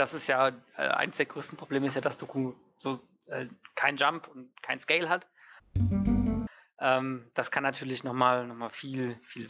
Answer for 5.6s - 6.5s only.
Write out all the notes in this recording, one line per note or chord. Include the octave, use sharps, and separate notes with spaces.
F#2 A#3
G3
G1 A#3 B3
F#1 A3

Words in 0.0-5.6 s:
das ist ja äh, eins der größten Probleme ist ja, dass Doku so äh, kein Jump und kein Scale hat.